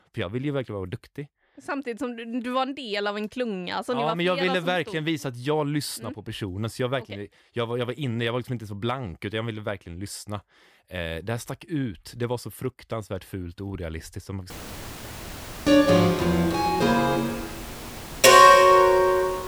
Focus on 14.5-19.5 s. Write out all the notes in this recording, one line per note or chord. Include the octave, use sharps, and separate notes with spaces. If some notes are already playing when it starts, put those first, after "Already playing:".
D4 C#5 D5
G#2 F3 G#3 F4 F#4
E2 E3 F3
F#4 G#5
C#3 A#3 E4 G#4 C5
F#4 A#4 C5 C#5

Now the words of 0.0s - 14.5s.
För jag ville ju verkligen vara duktig. Samtidigt som du, du var en del av en klunga. Så ja, var men jag ville verkligen stod- visa att jag lyssnar Mm. på personen. Så jag verkligen, jag, var, jag var inne, jag var liksom inte så blank, utan jag ville verkligen lyssna. Eh, det här stack ut, det var så fruktansvärt fult och orealistiskt, som man kan